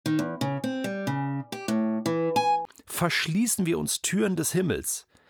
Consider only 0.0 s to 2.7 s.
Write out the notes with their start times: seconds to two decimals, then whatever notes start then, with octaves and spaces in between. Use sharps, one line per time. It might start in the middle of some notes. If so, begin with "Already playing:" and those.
0.06 D#3
0.19 E2
0.41 C#3
0.64 C4
0.84 G3
1.07 C#3
1.52 G4
1.68 A2
2.06 E3
2.36 G#5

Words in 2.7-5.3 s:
verschließen wir uns Türen des Himmels.